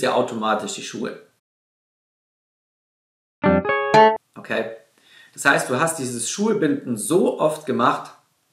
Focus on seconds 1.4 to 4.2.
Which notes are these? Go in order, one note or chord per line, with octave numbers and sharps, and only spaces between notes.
F2 G3 D4
G#4 C#5
A3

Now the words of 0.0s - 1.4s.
dir automatisch die Schuhe.